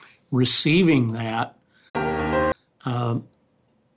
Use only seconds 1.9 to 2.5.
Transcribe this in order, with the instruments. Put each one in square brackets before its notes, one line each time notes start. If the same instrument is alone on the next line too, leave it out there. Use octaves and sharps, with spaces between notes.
[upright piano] D#2 G4 A#4
D#2
C5